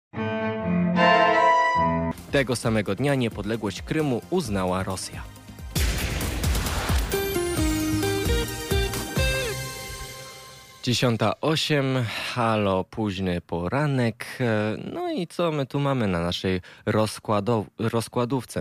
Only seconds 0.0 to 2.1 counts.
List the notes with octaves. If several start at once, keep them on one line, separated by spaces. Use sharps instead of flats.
A2 A3
F2 F3 A3
E4 A4 A#4 C5 F5 A5
B5
E2